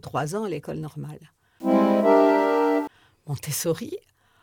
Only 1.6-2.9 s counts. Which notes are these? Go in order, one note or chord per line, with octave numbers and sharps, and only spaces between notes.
G3 G#3 C4 E4
D4 G4 A#4 E5